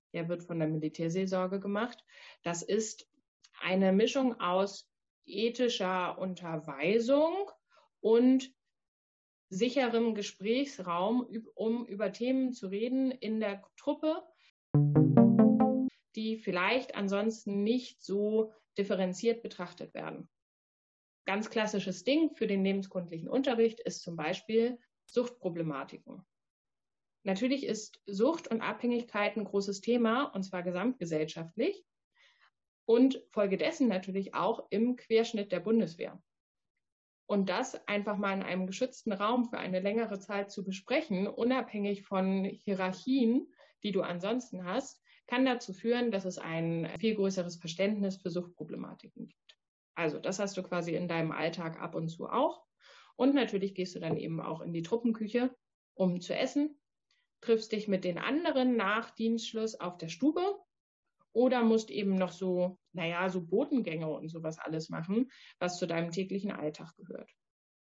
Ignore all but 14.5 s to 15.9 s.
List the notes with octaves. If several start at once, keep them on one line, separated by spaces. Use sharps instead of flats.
D3
C3 D#3
G3 A#3
A3 C4
A3 C4